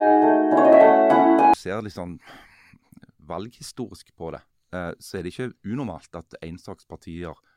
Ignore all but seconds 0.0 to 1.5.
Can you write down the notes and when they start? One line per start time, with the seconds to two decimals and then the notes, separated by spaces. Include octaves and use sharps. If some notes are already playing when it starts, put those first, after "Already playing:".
Already playing: G#3 D#4 F#4 G#4 F#5 G#5
0.22 A3
0.51 C#4 E4
0.57 C#5
0.65 D#5
0.72 E5
0.80 A3 F#5
1.10 C#4 E4 F#5
1.39 G#5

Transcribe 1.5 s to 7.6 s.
ser litt sånn valghistorisk på det, uh, så er det ikke unormalt at ensakspartier